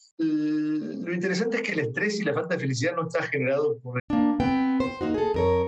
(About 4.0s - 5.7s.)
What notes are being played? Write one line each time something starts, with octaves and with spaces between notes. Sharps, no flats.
A#3 D4
B3 C4 G5
C5
A#3 D#4 F#4
G#4 A4
F2 A#4 C#5